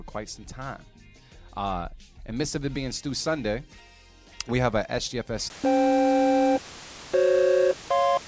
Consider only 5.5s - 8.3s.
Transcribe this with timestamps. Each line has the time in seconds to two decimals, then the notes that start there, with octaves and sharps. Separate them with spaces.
5.64 C#4 C5 G5
7.14 F#4 C5 C#5
7.90 C#5 F5 C6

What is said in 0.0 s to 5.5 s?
quite some time. Uh, in midst of it being Stew Sunday, we have a SGFS